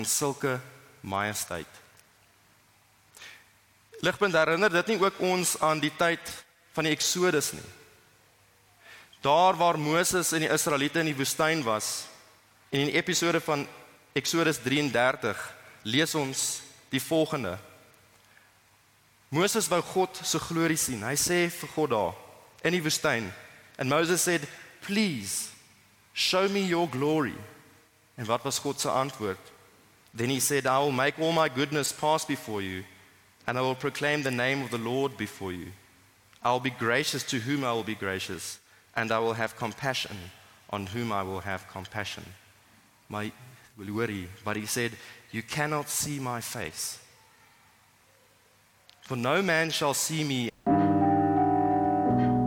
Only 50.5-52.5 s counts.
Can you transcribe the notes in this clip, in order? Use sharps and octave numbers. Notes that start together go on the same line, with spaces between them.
G2 D#3 G3 F5
G5
F#5
F#5
B1 B2 G#3 B3 F#5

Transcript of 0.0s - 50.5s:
sulke majesteit. Ligpunt herinner dit nie ook ons aan die tyd van die Exodus nie. Daar waar Moses en die Israeliete in die woestyn was en in die episode van Exodus 33 lees ons die volgende. Moses wou God se glorie sien. Hy sê vir God daar in die woestyn en Moses said, "Please show me your glory." En wat was God se antwoord? Then he said, I will make all my goodness pass before you, and I will proclaim the name of the Lord before you. I will be gracious to whom I will be gracious, and I will have compassion on whom I will have compassion. My worry, but he said, You cannot see my face. For no man shall see me